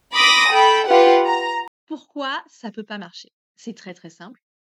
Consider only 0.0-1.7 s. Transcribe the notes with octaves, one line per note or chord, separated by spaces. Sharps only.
B5 C6 D6 D#6 A#6
A4 G5 B5
F4 G4 B4 F#5
A#5